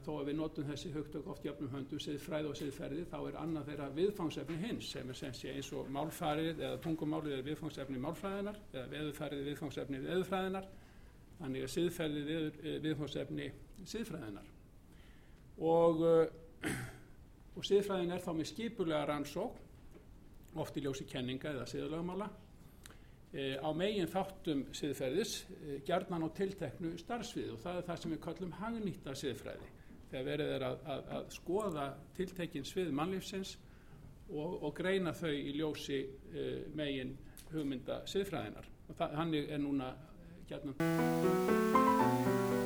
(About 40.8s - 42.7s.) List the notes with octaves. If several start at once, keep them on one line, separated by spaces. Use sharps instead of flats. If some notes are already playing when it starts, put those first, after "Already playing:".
Already playing: E3
B3
F#3
A3
C4 C6
B5
B2 A5
G3
B3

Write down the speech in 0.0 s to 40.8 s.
þó að við notum þessi hugtök oft jöfnum höndum, siðfræði og siðferði, þá er annað þeirra viðfangsefni hins sem er sem sé eins og málfarið eða tungumálið er viðfangsefni málfræðinar eða veðurfarið er viðfangsefni veðurfræðinar, þannig að siðferðið er viðfangsefni siðfræðinar. Og, og siðfræðin er þá með skipulega rannsók, oft í ljósi kenninga eða siðlögumála, á megin þáttum siðferðis gjarnan á tilteknu starfsvið og það er það sem við kallum hagnýtta siðfræði þegar verið er að, að, að skoða tiltekin svið mannlífsins og, og greina þau í ljósi megin hugmynda siðfræðinar og það, hannig er núna gjarnan